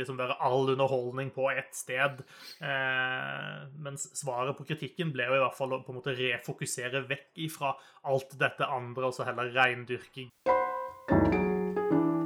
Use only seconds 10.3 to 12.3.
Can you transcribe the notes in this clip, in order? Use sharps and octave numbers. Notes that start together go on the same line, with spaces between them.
C5 F#5 B5 C6
G1 D2 E3 D#4 C#5 A6
F#3 G#4 D7
G#4
E3 D4